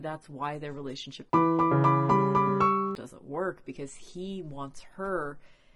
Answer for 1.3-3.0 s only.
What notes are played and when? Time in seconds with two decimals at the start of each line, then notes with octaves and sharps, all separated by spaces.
1.33 E3 B5 D6
1.59 B5 D6
1.71 C#3
1.84 B5 D6
2.09 G3 B5 D6
2.35 B5 D6
2.47 G3
2.60 C#6 E6